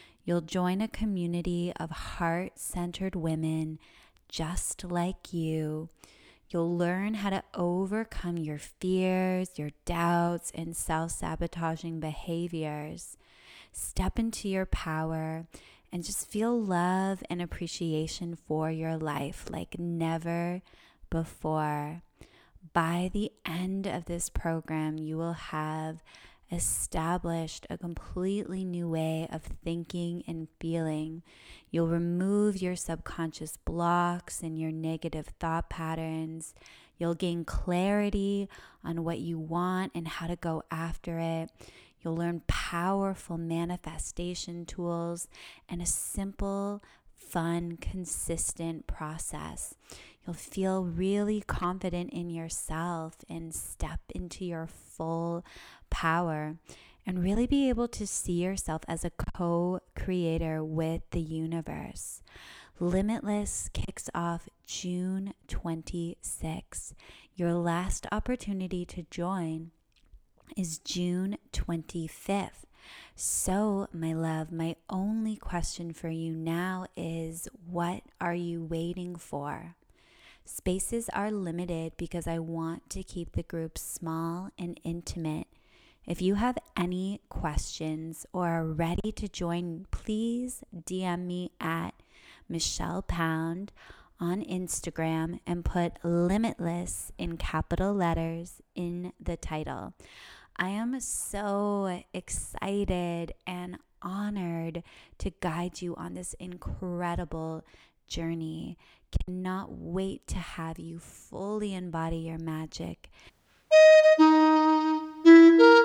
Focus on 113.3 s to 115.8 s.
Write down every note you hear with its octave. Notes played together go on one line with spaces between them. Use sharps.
D#5
D#5
D#4
E4
A#4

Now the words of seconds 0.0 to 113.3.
You'll join a community of heart centered women just like you. You'll learn how to overcome your fears, your doubts, and self sabotaging behaviors. Step into your power and just feel love and appreciation for your life like never before. By the end of this program, you will have established a completely new way of thinking and feeling. You'll remove your subconscious blocks and your negative thought patterns. You'll gain clarity on what you want and how to go after it. You'll learn powerful manifestation tools and a simple fun, consistent process. You'll feel really confident in yourself and step into your full power and really be able to see yourself as a co creator with the universe. Limitless kicks off June 26. Your last opportunity to join is June 25th. So, my love, my only question for you now is what are you waiting for? Spaces are limited because I want to keep the group small and intimate. If you have any questions or are ready to join, please DM me at Michelle Pound on Instagram and put limitless in capital letters in the title. I am so excited and honored to guide you on this incredible journey. Cannot wait to have you fully embody your magic